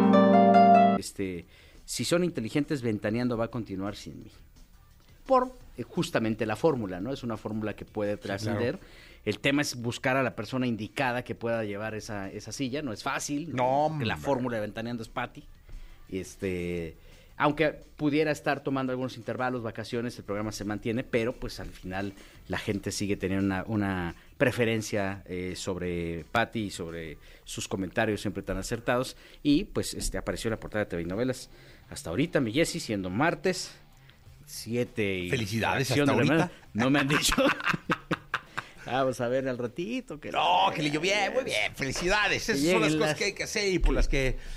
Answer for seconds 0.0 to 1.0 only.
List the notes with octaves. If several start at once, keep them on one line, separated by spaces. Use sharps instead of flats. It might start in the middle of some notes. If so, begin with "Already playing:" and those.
Already playing: A2 G3 C4 A#4
D5
F5
F5
E5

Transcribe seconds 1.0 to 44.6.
este, si son inteligentes, ventaneando va a continuar sin mí por eh, justamente la fórmula, ¿no? Es una fórmula que puede trascender. El tema es buscar a la persona indicada que pueda llevar esa, esa silla. No es fácil. No, Porque la fórmula de Ventaneando es Patty. Este, aunque pudiera estar tomando algunos intervalos, vacaciones, el programa se mantiene, pero pues al final la gente sigue teniendo una, una preferencia eh, sobre Patty y sobre sus comentarios siempre tan acertados. Y pues este apareció en la portada de TV y Novelas hasta ahorita, mi Jessy, siendo martes. 7 y Felicidades, hasta ahorita. No me han dicho. Vamos a ver al ratito. Que No, Gilillo, bien, muy bien. Felicidades. Esas Que son las cosas las- que hay que hacer y por las que